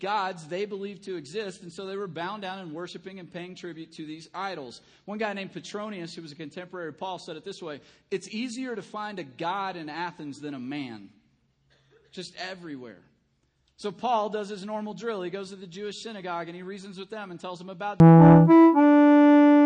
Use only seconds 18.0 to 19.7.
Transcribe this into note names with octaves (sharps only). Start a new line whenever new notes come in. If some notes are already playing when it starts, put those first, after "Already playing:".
Already playing: E3
D4
E4
D4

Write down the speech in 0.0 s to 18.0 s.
gods they believed to exist, and so they were bound down and worshiping and paying tribute to these idols. One guy named Petronius, who was a contemporary of Paul, said it this way It's easier to find a god in Athens than a man. Just everywhere. So Paul does his normal drill. He goes to the Jewish synagogue and he reasons with them and tells them about